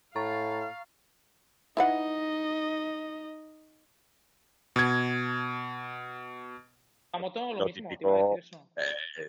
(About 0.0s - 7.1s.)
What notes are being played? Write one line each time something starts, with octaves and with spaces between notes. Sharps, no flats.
A2 F5 A#5 C#6 A6
D#4 E4 B4 D#5 F#5
B2 G#6